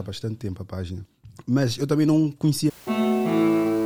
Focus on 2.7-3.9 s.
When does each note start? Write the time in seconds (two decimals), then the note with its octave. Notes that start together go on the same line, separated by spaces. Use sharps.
2.87 B2 A3
3.25 A2 E3
3.65 A2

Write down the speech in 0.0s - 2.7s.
bastante tempo a página. Mas eu também não conhecia